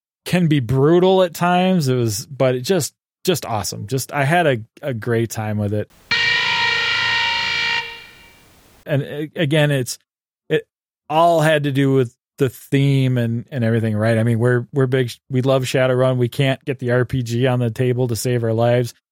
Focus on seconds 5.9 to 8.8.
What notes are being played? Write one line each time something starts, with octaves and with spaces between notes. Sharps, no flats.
A#4 B4